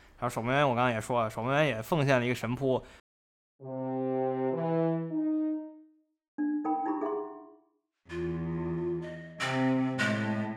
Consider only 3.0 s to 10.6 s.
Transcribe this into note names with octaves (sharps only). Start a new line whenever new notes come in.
C3
E3
D#4
D4
D#4 A#4 G5 B5
D#4 E4 G4 B5 C#6
G#4 E5 F#5 A#5 C6
E2 F4
D#5
C3 C4
A2 G#3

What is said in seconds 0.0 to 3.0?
然后守门员我刚刚也说了，守门员也奉献了一个神扑，